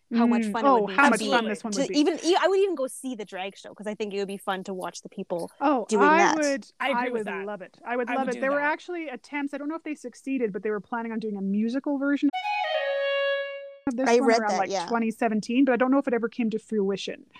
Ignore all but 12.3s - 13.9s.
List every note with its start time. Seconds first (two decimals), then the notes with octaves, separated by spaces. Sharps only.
12.33 F#5
12.43 G#5
12.54 F#5
12.64 D#5
12.75 C#5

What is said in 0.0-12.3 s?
how much Mm. fun it oh, would be how to much be- fun this one to would be. even I would even go see the drag show because I think it would be fun to watch the people. Oh, doing I that. would. I agree with would that. love it. I would I love would it. do There were actually attempts. I don't know if they succeeded, but they were planning on doing a musical version